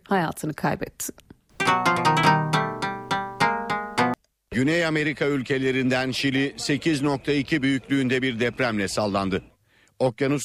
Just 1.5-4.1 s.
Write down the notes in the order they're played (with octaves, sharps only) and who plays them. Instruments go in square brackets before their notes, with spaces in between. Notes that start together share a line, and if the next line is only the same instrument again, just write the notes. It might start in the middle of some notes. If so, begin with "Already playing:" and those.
[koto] G4
B2 F#3 F#4
F3 F4
B2
D#3 D#4
E4
D#3 G3 D#4
G3 A3
G3
G3
G#3 A#3
G#3
B2 F3 B3